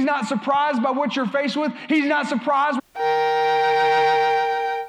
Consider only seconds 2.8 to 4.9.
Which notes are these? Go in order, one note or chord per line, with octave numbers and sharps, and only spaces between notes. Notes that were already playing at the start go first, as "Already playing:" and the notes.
A#4 G5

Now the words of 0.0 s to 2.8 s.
not surprised by what you're faced with. He's not surprised